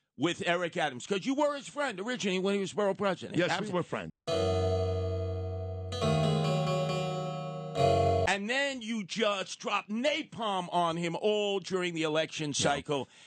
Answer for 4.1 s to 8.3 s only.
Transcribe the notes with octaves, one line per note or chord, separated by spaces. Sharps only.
F#2 E3 B3
B3
D#2 D#3 A3
G#3
F#3
F#3
F#3
F#2 C#3 E3